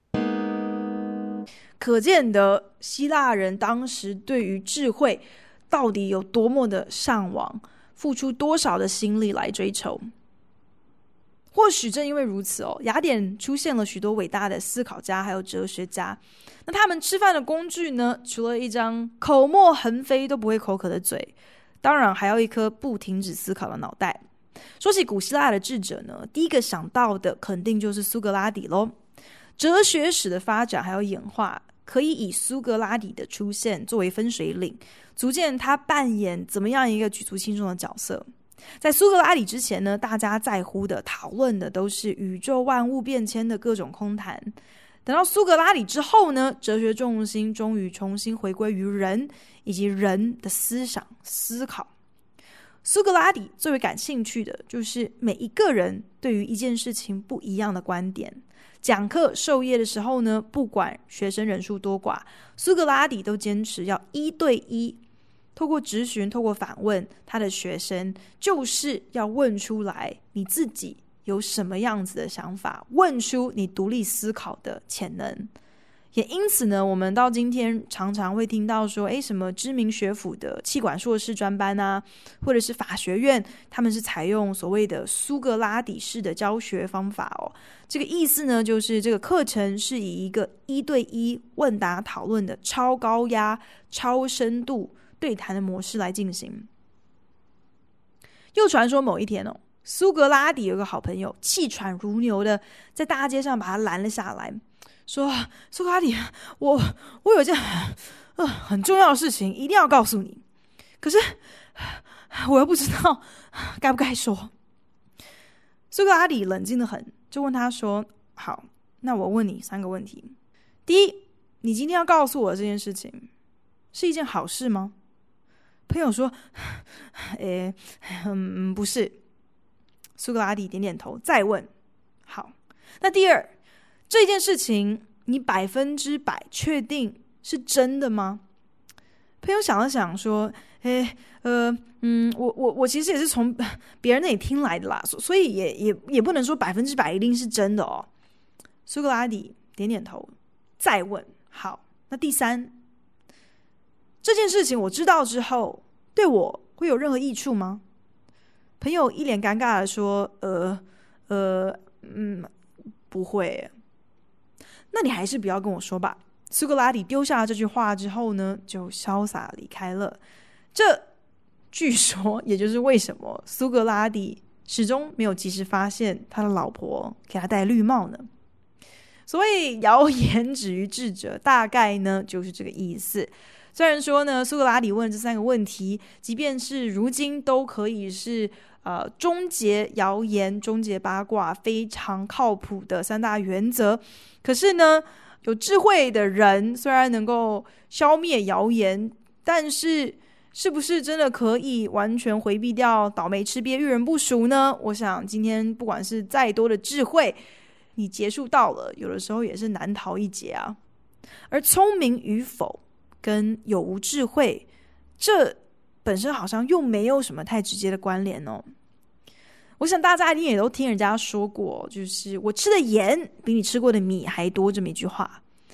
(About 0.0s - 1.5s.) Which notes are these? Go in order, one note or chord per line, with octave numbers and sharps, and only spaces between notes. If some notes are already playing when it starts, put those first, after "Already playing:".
G#3 A#3 B3 D#4